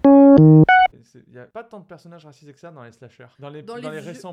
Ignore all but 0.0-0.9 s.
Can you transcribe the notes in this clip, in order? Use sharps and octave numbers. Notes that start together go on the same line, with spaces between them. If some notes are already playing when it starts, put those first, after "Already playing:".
C#4
D#3
F#5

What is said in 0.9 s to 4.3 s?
il y a pas tant de personnages racisés que ça dans les slashers. Dans les, Dans dans les les vieux- récents.